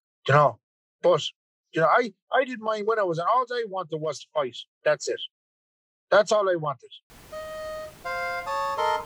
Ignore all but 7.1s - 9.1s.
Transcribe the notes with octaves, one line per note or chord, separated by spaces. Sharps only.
D#5
C5 F5
C#5 A5 D#6
A4 A#4 D#5 C6